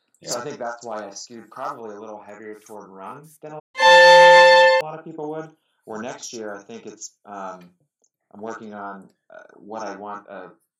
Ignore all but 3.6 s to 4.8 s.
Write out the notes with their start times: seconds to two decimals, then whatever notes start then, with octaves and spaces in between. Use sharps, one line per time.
3.77 C5 A5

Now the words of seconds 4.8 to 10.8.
lot of people would. Or next year, I think it's um, I'm working on uh, what I want. Uh,